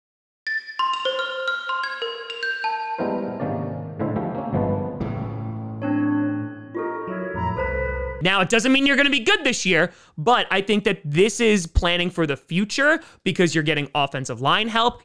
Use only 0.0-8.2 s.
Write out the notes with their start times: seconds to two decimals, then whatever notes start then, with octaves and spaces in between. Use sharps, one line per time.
0.47 A6
0.79 C6
0.93 F7
1.05 C5
1.19 F6
1.48 F6
1.69 C6
1.84 G#6
2.02 A#4
2.30 F7
2.43 G6
2.64 A5
2.98 G3 G#3 B3 E4 A#4 C5
3.40 G#2 C3 D#3 A#3 C#4 D5
4.00 A2 D3 G#3 E4 C5 E5
4.16 F3 A3 G4 A4
4.35 A#3 C#4
4.53 G1 F3 G#3 B3 B4 A5
5.00 A2 C#3 E3
5.82 C4 D4 C#5
6.75 D#4 F4 G4 A4 A#4
7.07 F#3 E4 C#5
7.34 F2 A2 A#5 B5
7.57 C2 A4 B4 C5 A#5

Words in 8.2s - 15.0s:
Now, it doesn't mean you're going to be good this year, but I think that this is planning for the future because you're getting offensive line help.